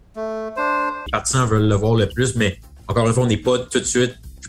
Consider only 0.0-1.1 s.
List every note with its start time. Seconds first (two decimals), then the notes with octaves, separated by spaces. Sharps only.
0.16 A3
0.56 D4 C5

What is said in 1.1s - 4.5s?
partisans veulent le voir le plus, mais encore une fois, on n'est pas tout de suite, je